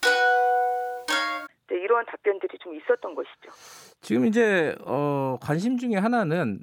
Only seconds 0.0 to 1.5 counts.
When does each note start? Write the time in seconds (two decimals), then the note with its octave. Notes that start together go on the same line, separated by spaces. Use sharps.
0.03 F#4 B4 F#5
1.08 D#4 C#5 F5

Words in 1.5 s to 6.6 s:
네, 이러한 답변들이 좀 있었던 것이죠. 지금 이제 어 관심 중에 하나는